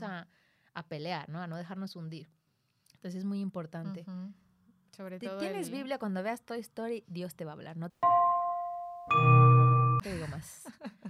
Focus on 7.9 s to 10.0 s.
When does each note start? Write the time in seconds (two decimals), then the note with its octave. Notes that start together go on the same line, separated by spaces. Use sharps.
8.03 F5 C6
9.11 B2 D#3 D6 D#7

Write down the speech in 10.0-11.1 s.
te digo más.